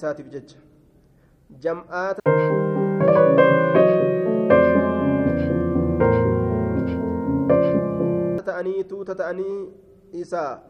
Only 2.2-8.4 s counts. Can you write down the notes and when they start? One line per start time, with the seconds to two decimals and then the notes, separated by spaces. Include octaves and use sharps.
2.26 D#3 A#4 C5
2.50 G3
2.76 G3
3.00 E3 C#5
3.08 D5
3.15 B4 C#5
3.25 C#3
3.38 C5 D5
3.50 E3
3.75 F#3 C#5 D#5
4.00 F#3
4.26 A3
4.50 F2 C5 D5
4.75 G#3
5.00 C#3
5.25 E2
5.50 F3
5.75 E2
6.00 A2 A#4 C5
6.25 F#3
6.50 A3
6.75 F2
6.99 A3
7.25 C#3
7.50 F3 C5 D5
7.74 G#3
8.00 F3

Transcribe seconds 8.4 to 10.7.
تأني توت تأني إسا